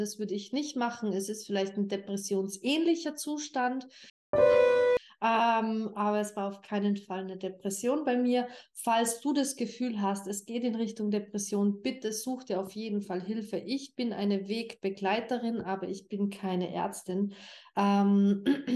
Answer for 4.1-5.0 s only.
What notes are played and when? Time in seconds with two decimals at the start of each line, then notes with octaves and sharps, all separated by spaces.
4.33 D5
4.38 B4 C5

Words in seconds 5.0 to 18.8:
ähm, aber es war auf keinen Fall eine Depression bei mir. Falls du das Gefühl hast, es geht in Richtung Depression, bitte such dir auf jeden Fall Hilfe. Ich bin eine Wegbegleiterin, aber ich bin keine Ärztin. Ähm,